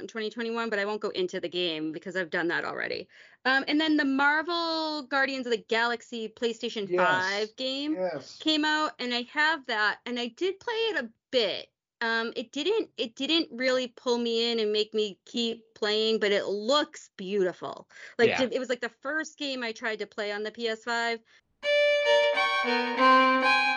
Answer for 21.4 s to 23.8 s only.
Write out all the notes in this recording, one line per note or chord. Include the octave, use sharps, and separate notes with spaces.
D5
A#4 D5
G5 C#6
B3 A#4
C4
G5 G#5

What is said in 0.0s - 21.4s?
in 2021. But I won't go into the game because I've done that already. Um, and then the Marvel Guardians of the Galaxy PlayStation Yes. 5 game Yes. came out, and I have that, and I did play it a bit. Um, it didn't it didn't really pull me in and make me keep playing, but it looks beautiful. Like Yeah. it was like the first game I tried to play on the PS5,